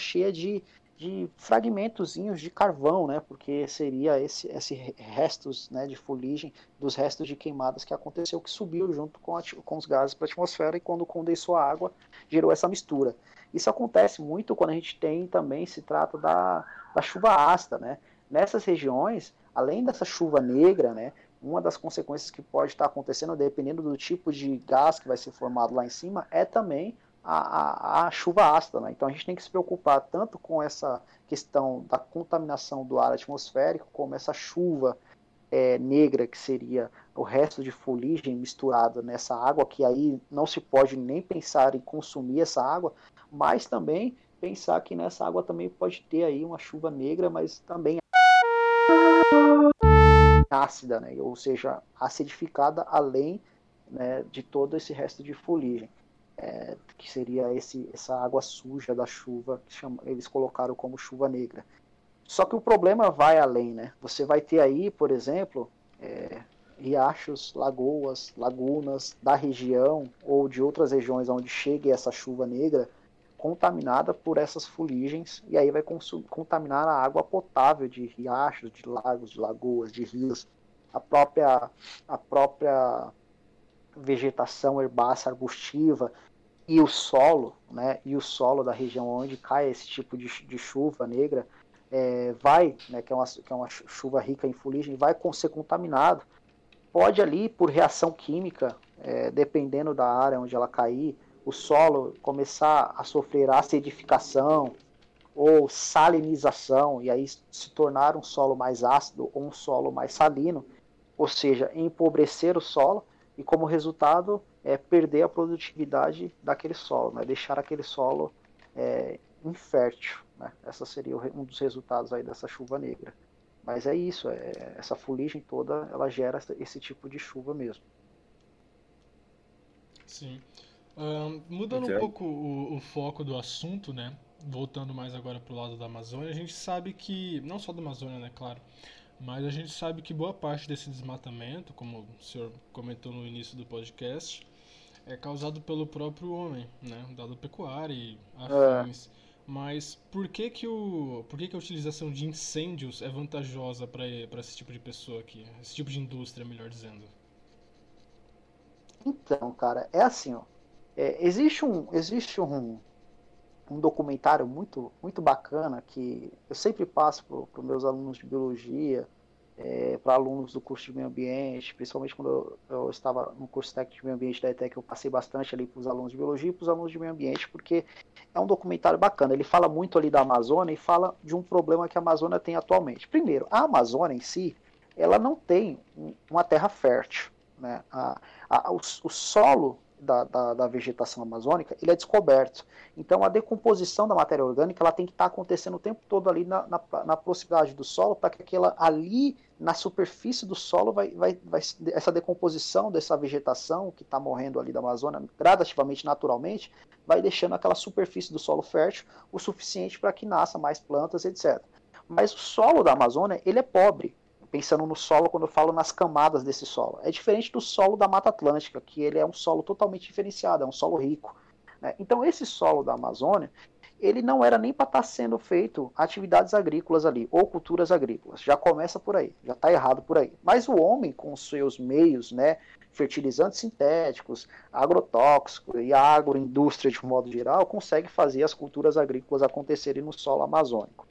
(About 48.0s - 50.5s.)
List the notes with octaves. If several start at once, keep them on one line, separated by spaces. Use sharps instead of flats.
F#5
A#4
E4
D4
D2 A4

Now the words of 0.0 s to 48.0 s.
cheia de de fragmentozinhos de carvão, né, porque seria esse, esse restos né, de fuligem dos restos de queimadas que aconteceu, que subiu junto com, a, com os gases para a atmosfera e quando condensou a água gerou essa mistura. Isso acontece muito quando a gente tem também, se trata da, da chuva ácida, né, nessas regiões, além dessa chuva negra, né, uma das consequências que pode estar acontecendo, dependendo do tipo de gás que vai ser formado lá em cima, é também a, a, a, chuva ácida. Né? Então a gente tem que se preocupar tanto com essa questão da contaminação do ar atmosférico, como essa chuva é, negra, que seria o resto de fuligem misturada nessa água, que aí não se pode nem pensar em consumir essa água, mas também pensar que nessa água também pode ter aí uma chuva negra, mas também